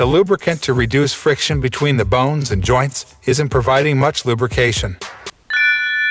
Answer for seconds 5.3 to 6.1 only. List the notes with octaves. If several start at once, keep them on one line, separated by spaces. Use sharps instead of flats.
F#6 A6 D7